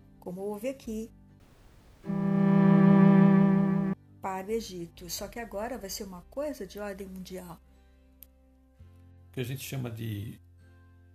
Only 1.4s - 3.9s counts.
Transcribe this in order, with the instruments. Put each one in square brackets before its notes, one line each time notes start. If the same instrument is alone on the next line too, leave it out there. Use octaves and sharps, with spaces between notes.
[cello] E3 G3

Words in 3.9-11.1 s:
para o Egito. Só que agora vai ser uma coisa de ordem mundial. O que a gente chama de